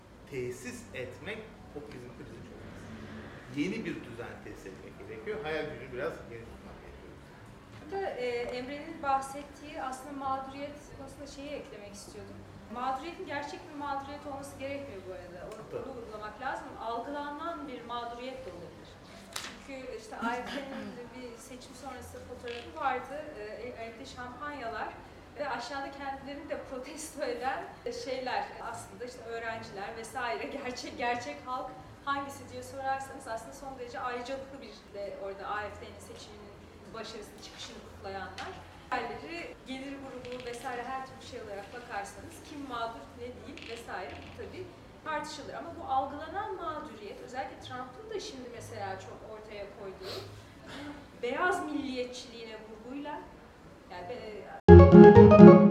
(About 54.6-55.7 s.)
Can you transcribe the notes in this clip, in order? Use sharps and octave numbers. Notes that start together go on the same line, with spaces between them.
F2 G#4
C#5
F3 G#3
G#4
G#2 A#4
D#5
F3 G#3
C#5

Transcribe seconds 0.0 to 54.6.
tesis etmek popülizm krizi çözmez. Yeni bir düzen tesis etmek gerekiyor. Hayal gücünü biraz geniş tutmak gerekiyor. Burada e, Emre'nin bahsettiği aslında mağduriyet konusunda şeyi eklemek istiyordum. Mağduriyetin gerçek bir mağduriyet olması gerekmiyor bu arada. Onu, onu vurgulamak lazım. Algılanan bir mağduriyet de olabilir. Çünkü işte AYP'nin bir seçim sonrası fotoğrafı vardı. E, evde şampanyalar ve aşağıda kendilerini de protesto eden şeyler aslında işte öğrenciler vesaire gerçek gerçek halk hangisi diye sorarsanız aslında son derece ayrıcalıklı bir de orada AFD'nin seçiminin başarısını çıkışını kutlayanlar. Diğerleri gelir grubu vesaire her türlü şey olarak bakarsanız kim mağdur ne değil vesaire bu tabii tartışılır. Ama bu algılanan mağduriyet özellikle Trump'ın da şimdi mesela çok ortaya koyduğu beyaz milliyetçiliğine vurguyla yani